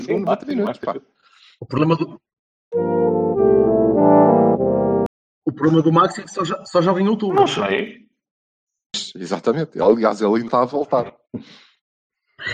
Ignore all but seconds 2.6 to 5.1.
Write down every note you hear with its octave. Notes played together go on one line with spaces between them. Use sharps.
G2 F3 A#3 A#4
A4
C2 A#2 A3 G4
E4
A2 E3 G3 D4
A#3
E2 C3 G3 A#3 C4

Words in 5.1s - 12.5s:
o problema do Max é que só, já- só joga em outubro. Não sei. Exatamente. Aliás, ele ainda está a voltar.